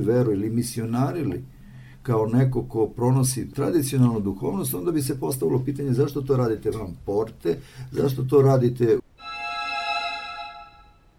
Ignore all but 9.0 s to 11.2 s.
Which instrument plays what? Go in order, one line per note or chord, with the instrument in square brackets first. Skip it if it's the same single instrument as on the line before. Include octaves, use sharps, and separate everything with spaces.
[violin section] F5 G#5 E6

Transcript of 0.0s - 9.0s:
veru ili misionarili kao neko ko pronosi tradicionalnu duhovnost, onda bi se postavilo pitanje zašto to radite van porte, zašto to radite